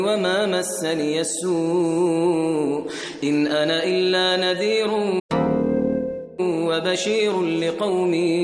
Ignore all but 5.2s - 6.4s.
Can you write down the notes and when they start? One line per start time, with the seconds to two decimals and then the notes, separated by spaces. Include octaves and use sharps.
5.31 D#1 E2 A#3 C5 B5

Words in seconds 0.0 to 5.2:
وما مسني السوء. إن أنا إلا نذير